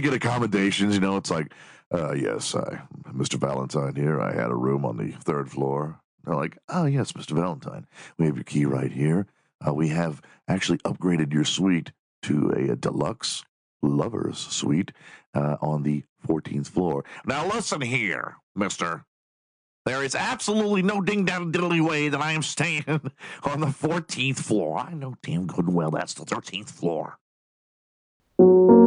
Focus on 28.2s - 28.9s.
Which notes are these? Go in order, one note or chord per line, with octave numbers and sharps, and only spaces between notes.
F#3
A#3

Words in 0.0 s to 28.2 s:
get accommodations, you know, it's like, uh, yes, I, Mr. Valentine here. I had a room on the third floor. They're like, oh, yes, Mr. Valentine, we have your key right here. Uh, we have actually upgraded your suite to a, a deluxe lovers suite uh, on the 14th floor. Now, listen here, mister. There is absolutely no ding dong diddly way that I am staying on the 14th floor. I know damn good and well that's the 13th floor.